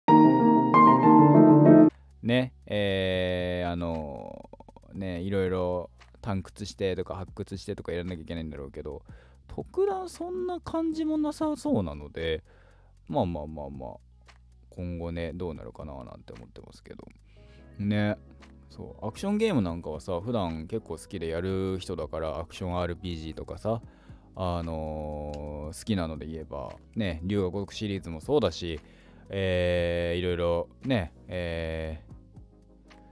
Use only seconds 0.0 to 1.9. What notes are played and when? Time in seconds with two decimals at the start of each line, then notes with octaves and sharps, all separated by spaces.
0.08 D#3 A#3 A#5
0.24 C3
0.40 D#3 A#3
0.56 C3
0.72 D#3 A#3 C6
0.87 C3 A#5
1.03 D#3 A#3 A5
1.19 D3
1.34 F3 A3 D#4
1.50 D3
1.65 F3 A3 D#4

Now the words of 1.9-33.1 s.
ねえー、あのねいろいろ探掘してとか発掘してとかやらなきゃいけないんだろうけど特段そんな感じもなさそうなのでまあまあまあまあ今後ねどうなるかななんて思ってますけど。ね そうアクションゲームなんかはさ普段結構好きでやる人だからアクション RPG とかさ あのー、好きなので言えばね龍が如くシリーズもそうだしえー、いろいろねえー